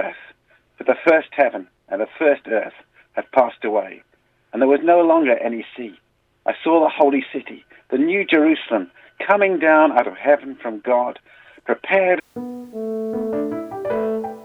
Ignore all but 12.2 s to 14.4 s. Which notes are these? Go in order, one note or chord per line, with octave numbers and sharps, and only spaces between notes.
B3
A3
B3
D4
E4
G4
D5
A3 B4
G5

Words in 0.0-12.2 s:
earth. For the first heaven and the first earth had passed away, and there was no longer any sea. I saw the holy city, the new Jerusalem, coming down out of heaven from God, prepared